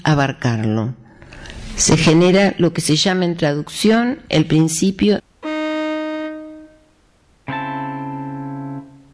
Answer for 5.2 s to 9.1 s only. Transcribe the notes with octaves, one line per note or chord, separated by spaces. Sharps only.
D#4
C#3 C4 E4 A5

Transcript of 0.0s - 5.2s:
abarcarlo. Se genera lo que se llama en traducción el principio